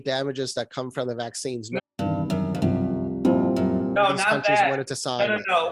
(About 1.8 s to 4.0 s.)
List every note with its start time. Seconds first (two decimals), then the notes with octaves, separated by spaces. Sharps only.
1.99 E2 G2 C3 D#3
2.30 F#2
2.55 F2
2.62 C2 F#2 C3 F3
3.25 F2 A#2 G3 C4 E4
3.56 F#2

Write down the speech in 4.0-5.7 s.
No, of these not countries that. wanted to No, sign. no, it. no.